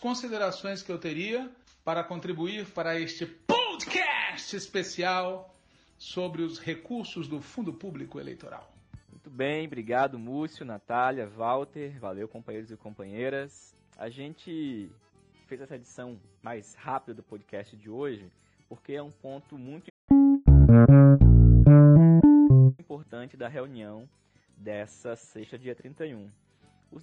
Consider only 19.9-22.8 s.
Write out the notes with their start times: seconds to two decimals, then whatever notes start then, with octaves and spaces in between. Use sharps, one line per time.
20.11 C#4
20.48 C#2
20.69 A#2
20.88 C#3
21.21 A#1
21.66 D3
21.96 E3
22.23 D4
22.50 C3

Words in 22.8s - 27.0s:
importante da reunião dessa sexta, dia 31. Os